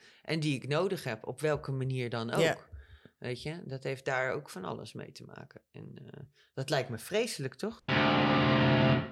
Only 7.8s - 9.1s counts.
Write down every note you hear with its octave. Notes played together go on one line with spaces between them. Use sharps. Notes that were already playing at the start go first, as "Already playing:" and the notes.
D2 C3